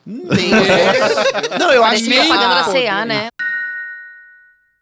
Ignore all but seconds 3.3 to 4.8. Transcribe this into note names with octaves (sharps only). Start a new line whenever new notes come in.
F#6 A#6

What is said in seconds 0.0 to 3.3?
Nem- Não, eu acho que da a, C&A, né?